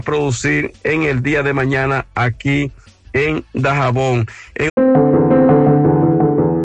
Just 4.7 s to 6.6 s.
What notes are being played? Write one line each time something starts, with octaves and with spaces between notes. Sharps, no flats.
C4
D3
E2
C4
D3
D3
E2
E2
D3
E2